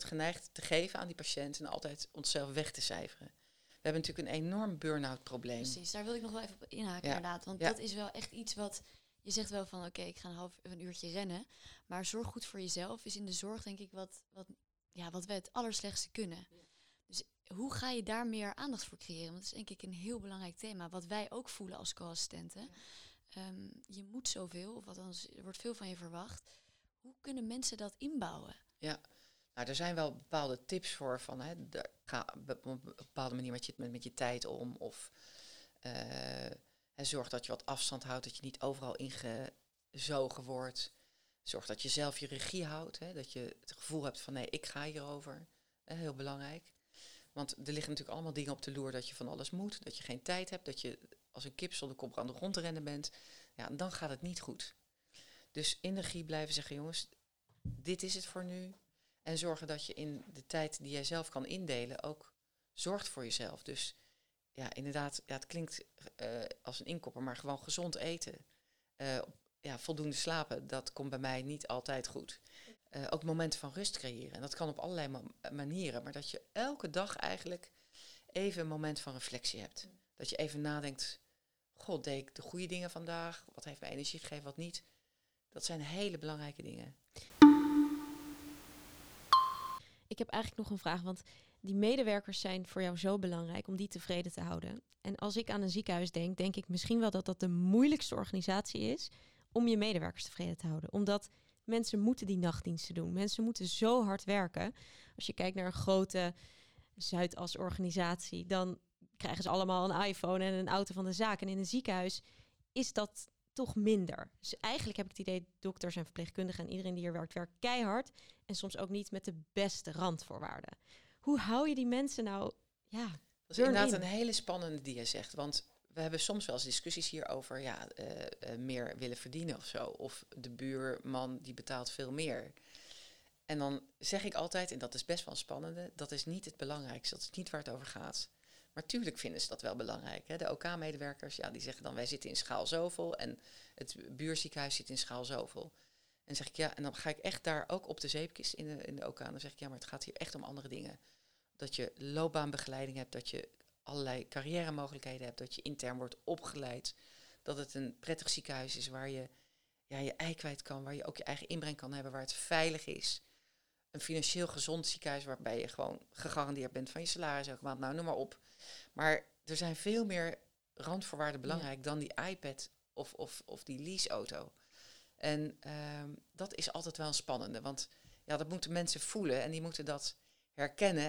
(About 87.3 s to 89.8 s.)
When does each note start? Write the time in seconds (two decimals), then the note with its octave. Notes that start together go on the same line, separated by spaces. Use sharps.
87.42 D4
89.33 C6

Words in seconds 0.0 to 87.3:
geneigd te geven aan die patiënt en altijd onszelf weg te cijferen. We hebben natuurlijk een enorm burn-out probleem. Precies, daar wil ik nog wel even op inhaken Ja. inderdaad. Want Ja. dat is wel echt iets wat... Je zegt wel van, oké, ik ga een half een uurtje rennen. Maar zorg goed voor jezelf is in de zorg denk ik wat, wat, ja, wat we het allerslechtste kunnen. Dus hoe ga je daar meer aandacht voor creëren? Want dat is denk ik een heel belangrijk thema. Wat wij ook voelen als co-assistenten. Ehm, je moet zoveel, of althans, er wordt veel van je verwacht. Hoe kunnen mensen dat inbouwen? Ja, Nou, er zijn wel bepaalde tips voor van hè, ga op een bepaalde manier met je, met, je tijd om. Of uh, zorg dat je wat afstand houdt, dat je niet overal ingezogen wordt. Zorg dat je zelf je regie houdt. Hè, dat je het gevoel hebt van nee, ik ga hierover. Heel belangrijk. Want er liggen natuurlijk allemaal dingen op de loer dat je van alles moet. Dat je geen tijd hebt. Dat je als een kip zonder kop aan de grond te rennen bent. Ja, dan gaat het niet goed. Dus in regie blijven zeggen, jongens, dit is het voor nu. En zorgen dat je in de tijd die jij zelf kan indelen ook zorgt voor jezelf. Dus ja, inderdaad, ja, het klinkt uh, als een inkopper, maar gewoon gezond eten. Uh, ja, voldoende slapen, dat komt bij mij niet altijd goed. Uh, ook momenten van rust creëren. En dat kan op allerlei ma manieren. Maar dat je elke dag eigenlijk even een moment van reflectie hebt. Dat je even nadenkt, god, deed ik de goede dingen vandaag? Wat heeft mij energie gegeven, wat niet? Dat zijn hele belangrijke dingen.